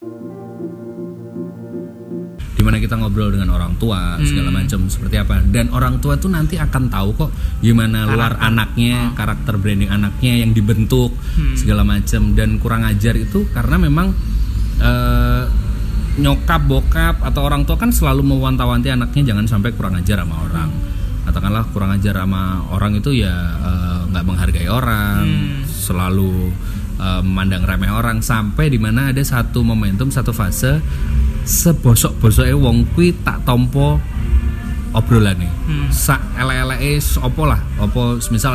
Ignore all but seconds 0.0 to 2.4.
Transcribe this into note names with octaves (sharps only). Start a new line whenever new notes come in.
A#2 F4
F3
G4
A#2
F3 F4
A#2
F3
A#2
F3
A#2
F3
A#2
F3